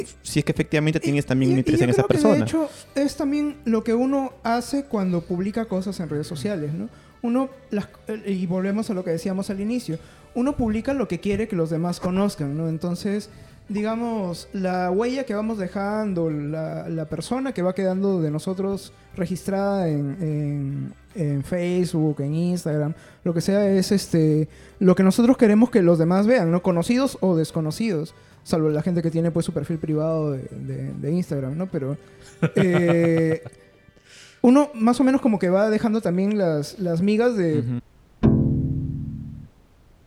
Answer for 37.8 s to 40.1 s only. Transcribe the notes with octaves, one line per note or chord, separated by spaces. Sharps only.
F1 D2 A2 C3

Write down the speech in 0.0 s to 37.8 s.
si es que efectivamente tienes también Y- un y interés yo en esa que, persona. de hecho, es también lo que uno hace cuando publica cosas en redes sociales, ¿no? Uno, las- eh, y volvemos a lo que decíamos al inicio, uno publica lo que quiere que los demás conozcan, ¿no? Entonces, digamos, la huella que vamos dejando, la, la persona que va quedando de nosotros registrada en, en- en Facebook, en Instagram, lo que sea, es este lo que nosotros queremos que los demás vean, ¿no? Conocidos o desconocidos. Salvo la gente que tiene pues su perfil privado de, de- de Instagram, ¿no? Pero eh, uno más o menos como que va dejando también las, las migas de,